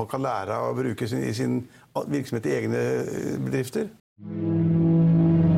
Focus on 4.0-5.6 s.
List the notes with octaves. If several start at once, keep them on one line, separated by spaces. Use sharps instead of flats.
G#2 E3
F#2 E3
A2 E3 C#4
F#2 C#3 E3 D#4